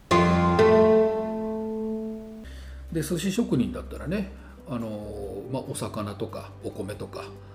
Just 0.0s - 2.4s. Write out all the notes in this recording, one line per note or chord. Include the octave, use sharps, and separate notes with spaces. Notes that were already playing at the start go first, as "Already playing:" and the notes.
F2 F4
A3